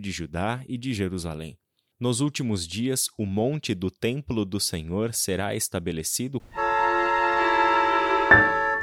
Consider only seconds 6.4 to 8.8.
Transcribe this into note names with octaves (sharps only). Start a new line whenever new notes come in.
F4 A4 C#5 A5 A#5
E4 G4
A6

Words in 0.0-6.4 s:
de Judá e de Jerusalém. Nos últimos dias, o monte do templo do Senhor será estabelecido